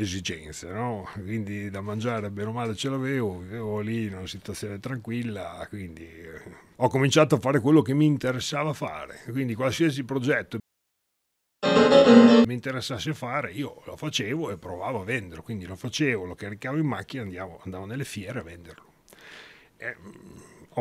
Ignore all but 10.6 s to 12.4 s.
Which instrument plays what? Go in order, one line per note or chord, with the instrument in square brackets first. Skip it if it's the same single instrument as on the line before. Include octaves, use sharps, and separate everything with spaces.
[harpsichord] C#3 F3 G3
B2 D3 G#3 C4
F2 C#3 E3 C#4 G#5 D#6
G2 B2 G#3 A#3 C4
A3 A#3 D4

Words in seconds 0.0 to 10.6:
esigenze, no? quindi da mangiare bene o male ce l'avevo, vivevo lì in una situazione tranquilla, quindi eh, ho cominciato a fare quello che mi interessava fare, quindi qualsiasi progetto